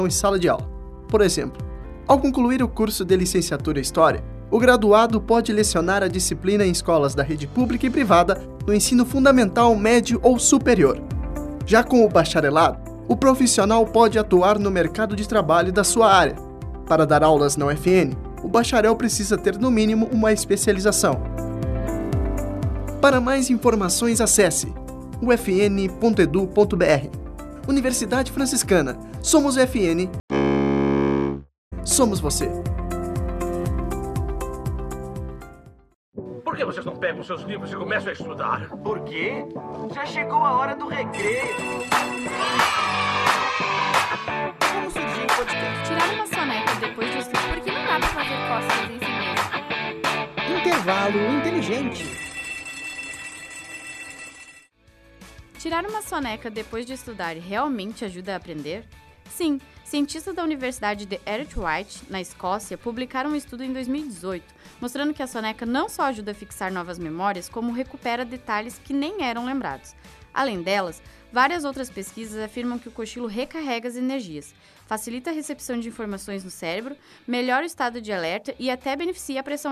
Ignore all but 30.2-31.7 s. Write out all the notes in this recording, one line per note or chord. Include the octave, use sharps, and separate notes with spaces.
C#2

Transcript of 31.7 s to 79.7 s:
somos você. Por que vocês não pegam seus livros e começam a estudar? Por quê? Já chegou a hora do recreio. Como surgiu o podcast? Tirar uma soneca depois do estudo, porque não dá pra fazer costas em si mesmo. Intervalo inteligente. Tirar uma soneca depois de estudar realmente ajuda a aprender? Sim, cientistas da Universidade de White, na Escócia, publicaram um estudo em 2018, mostrando que a soneca não só ajuda a fixar novas memórias, como recupera detalhes que nem eram lembrados. Além delas, várias outras pesquisas afirmam que o cochilo recarrega as energias, facilita a recepção de informações no cérebro, melhora o estado de alerta e até beneficia a pressão